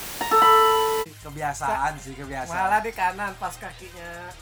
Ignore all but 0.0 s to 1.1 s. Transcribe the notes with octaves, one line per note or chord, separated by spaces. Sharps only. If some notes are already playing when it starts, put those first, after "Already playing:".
A#5
A4
B5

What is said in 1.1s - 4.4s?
kebiasaan sih kebiasaan Malah di kanan pas kakinya